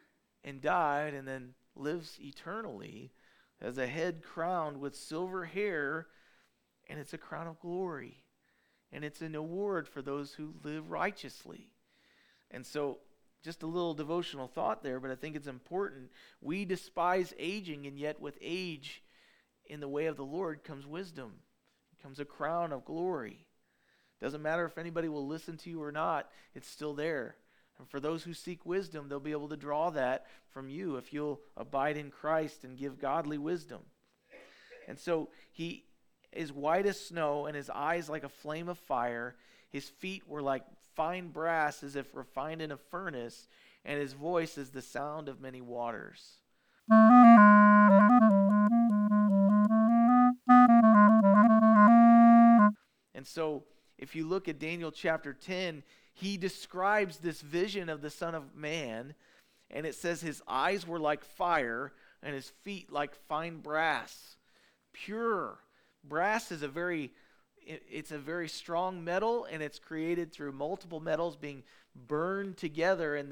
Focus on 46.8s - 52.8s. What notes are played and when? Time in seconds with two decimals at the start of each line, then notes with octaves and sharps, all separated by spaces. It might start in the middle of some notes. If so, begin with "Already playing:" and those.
46.90 A3
47.10 B3
47.23 A#3
47.37 G#3
47.89 G3
47.99 G#3
48.09 B3
48.20 A3
48.30 G3
48.50 G#3
48.69 A#3
48.89 G#3
49.09 G#3
49.29 G3
49.49 G#3
49.68 A3
49.88 A#3
50.08 B3
50.49 B3
50.68 A#3
50.82 A3
50.94 G#3
51.08 A3
51.21 G3
51.35 G#3
51.43 A#3
51.48 A3
51.60 A3
51.75 G#3
51.87 A#3
52.59 G#3